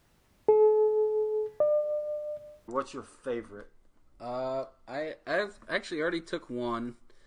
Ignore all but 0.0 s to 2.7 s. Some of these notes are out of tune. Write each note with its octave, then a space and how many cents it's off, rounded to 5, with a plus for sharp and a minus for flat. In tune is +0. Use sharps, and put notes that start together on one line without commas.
A4 -45
D5 +35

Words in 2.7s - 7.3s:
What's your favorite? Uh, I I've actually already took one.